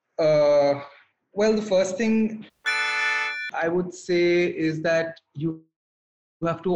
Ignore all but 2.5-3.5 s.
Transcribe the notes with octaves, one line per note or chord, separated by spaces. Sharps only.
B3 D4 A4 F#6 A6 D7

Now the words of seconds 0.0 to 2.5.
uh, well, the first thing